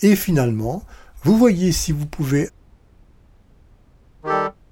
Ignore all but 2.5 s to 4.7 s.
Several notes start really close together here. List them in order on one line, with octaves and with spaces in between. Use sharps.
D#3 G4 A4 G3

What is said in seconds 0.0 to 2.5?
Et finalement, vous voyez si vous pouvez